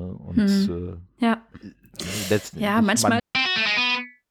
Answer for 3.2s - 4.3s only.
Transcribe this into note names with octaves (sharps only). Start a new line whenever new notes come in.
C4
F#4
A3
G#3
B3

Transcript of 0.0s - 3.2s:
Und hm. äh, ja. Ja, manchmal.